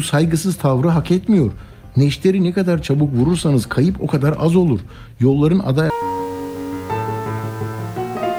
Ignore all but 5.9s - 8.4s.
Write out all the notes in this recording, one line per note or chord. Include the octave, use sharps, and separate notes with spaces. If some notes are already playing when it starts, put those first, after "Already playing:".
Already playing: A#4 A#5
F#2
F#2
C#3
F#2
F#2
A2 A4 A5
A3
A2
A2
A2
F3
A#2 F#4 F#5
A3 D#5
F4 F5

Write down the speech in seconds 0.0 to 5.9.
saygısız tavrı hak etmiyor. Neşteri ne kadar çabuk vurursanız kayıp o kadar az olur. Yolların aday